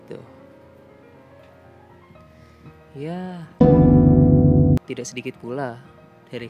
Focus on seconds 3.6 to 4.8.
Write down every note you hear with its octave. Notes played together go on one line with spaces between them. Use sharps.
F#1 D2 E3 B3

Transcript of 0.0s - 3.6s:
tuh? Ya,